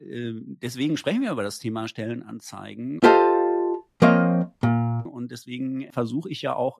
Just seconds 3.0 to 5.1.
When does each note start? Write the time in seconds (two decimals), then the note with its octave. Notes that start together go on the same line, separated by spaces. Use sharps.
3.04 F4 G4 A4 C5 D#5 F5
4.02 F3 A#3 C4 C#5 D#5 F5
4.63 A#2